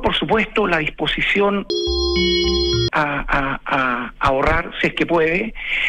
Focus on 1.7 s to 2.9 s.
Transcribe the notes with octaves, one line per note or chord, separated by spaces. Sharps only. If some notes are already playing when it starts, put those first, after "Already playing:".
Already playing: F4 G#4
C2
F#3
C2
A#2